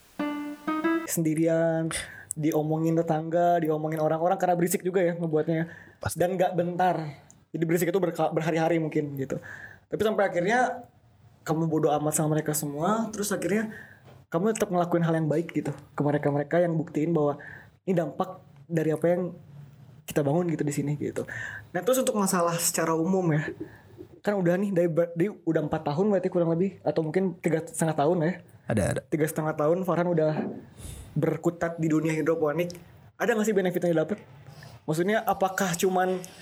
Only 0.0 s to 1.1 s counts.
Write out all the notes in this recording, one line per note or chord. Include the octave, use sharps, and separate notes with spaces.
D4
D#4
E4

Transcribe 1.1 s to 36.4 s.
sendirian, diomongin tetangga, diomongin orang-orang karena berisik juga ya membuatnya. Pasti. Dan nggak bentar. Jadi berisik itu berhari-hari mungkin gitu. Tapi sampai akhirnya kamu bodoh amat sama mereka semua, terus akhirnya kamu tetap ngelakuin hal yang baik gitu ke mereka-mereka yang buktiin bahwa ini dampak dari apa yang kita bangun gitu di sini gitu. Nah terus untuk masalah secara umum ya, kan udah nih dari, dari udah empat tahun berarti kurang lebih atau mungkin tiga setengah tahun ya, ada ada tiga setengah tahun Farhan udah berkutat di dunia hidroponik. Ada nggak sih benefit yang didapat? Maksudnya apakah cuman